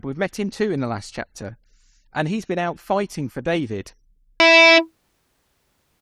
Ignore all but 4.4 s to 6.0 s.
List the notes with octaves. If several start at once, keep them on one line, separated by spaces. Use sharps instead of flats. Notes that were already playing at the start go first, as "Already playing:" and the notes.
Already playing: E4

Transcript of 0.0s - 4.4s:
We've met him too in the last chapter. And he's been out fighting for David